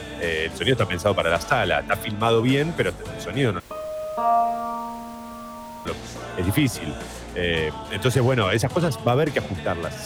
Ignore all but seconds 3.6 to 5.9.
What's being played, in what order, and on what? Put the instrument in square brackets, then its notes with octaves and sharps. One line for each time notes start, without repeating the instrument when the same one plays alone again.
[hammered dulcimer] D#5
A#3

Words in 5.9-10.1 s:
lo, es difícil. Eh, entonces, bueno, esas cosas va a haber que ajustarlas.